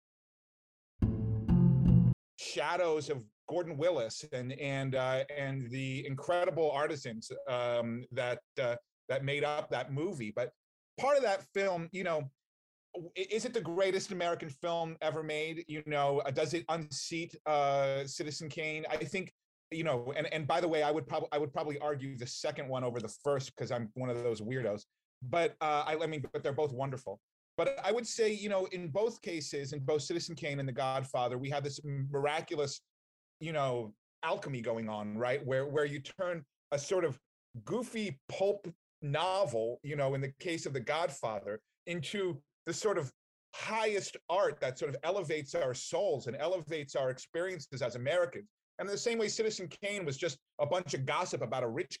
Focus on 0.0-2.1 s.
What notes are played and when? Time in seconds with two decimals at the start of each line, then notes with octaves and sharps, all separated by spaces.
1.02 A2
1.48 C3 F3
1.85 B2 D#3